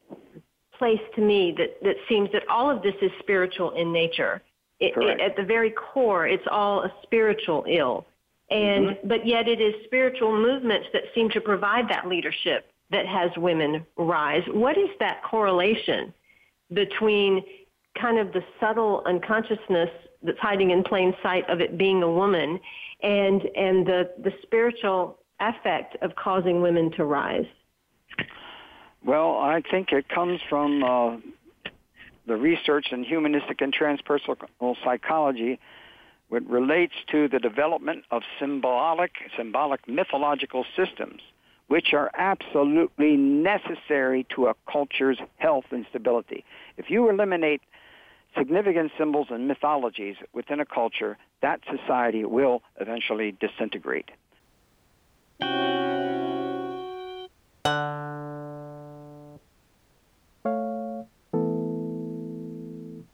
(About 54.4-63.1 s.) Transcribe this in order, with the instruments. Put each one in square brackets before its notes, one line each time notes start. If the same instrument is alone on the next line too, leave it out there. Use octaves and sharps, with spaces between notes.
[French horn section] C3 C#4 E4 [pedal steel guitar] F#4 G5
[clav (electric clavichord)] D3 [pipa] F#5
[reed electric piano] A3 C#5 F5
E3 A3 B3 E4 A4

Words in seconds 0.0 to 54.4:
place to me that, that seems that all of this is spiritual in nature. It, it, at the very core, it's all a spiritual ill. And, mm-hmm. but yet it is spiritual movements that seem to provide that leadership that has women rise. What is that correlation between kind of the subtle unconsciousness that's hiding in plain sight of it being a woman and, and the, the spiritual effect of causing women to rise? Well, I think it comes from uh, the research in humanistic and transpersonal psychology which relates to the development of symbolic, symbolic mythological systems, which are absolutely necessary to a culture's health and stability. If you eliminate significant symbols and mythologies within a culture, that society will eventually disintegrate.